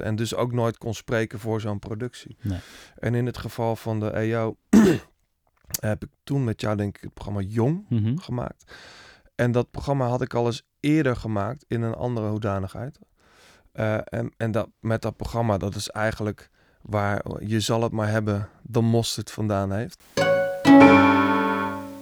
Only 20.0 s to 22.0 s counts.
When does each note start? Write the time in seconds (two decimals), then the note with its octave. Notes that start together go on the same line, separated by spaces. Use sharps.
20.17 C#5 F#5
20.65 C#4 E4
20.80 G2 A4 D7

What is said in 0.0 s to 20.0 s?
En dus ook nooit kon spreken voor zo'n productie. Nee. En in het geval van de EO heb ik toen met jou denk ik het programma Jong Mhm. gemaakt. En dat programma had ik al eens eerder gemaakt in een andere hoedanigheid. Eh, en en dat, met dat programma, dat is eigenlijk waar je zal het maar hebben, de mosterd vandaan heeft.